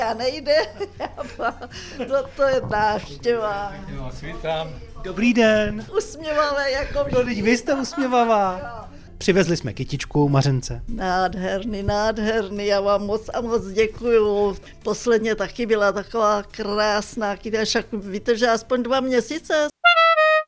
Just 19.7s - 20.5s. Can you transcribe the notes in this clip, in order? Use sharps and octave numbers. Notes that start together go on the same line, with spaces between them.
F5
E5
D#5